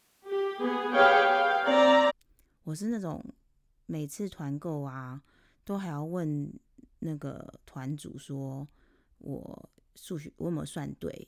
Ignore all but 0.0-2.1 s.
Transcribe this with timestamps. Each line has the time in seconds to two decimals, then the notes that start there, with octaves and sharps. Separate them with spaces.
0.25 G4
0.59 B3 G#4
0.93 G4 G#4 B4 C#5 F5 G5
1.31 F5 G5
1.66 C4 D5 A#5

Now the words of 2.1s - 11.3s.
我是那种每次团购啊，都还要问那个团主说，我数学我有没有算对？